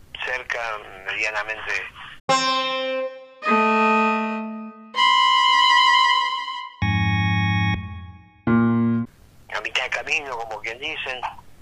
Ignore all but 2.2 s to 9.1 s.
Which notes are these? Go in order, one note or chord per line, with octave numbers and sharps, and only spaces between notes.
C4
A3 D#5
B5 C6
F2 G#2 G#5 C#6 A#6
A#2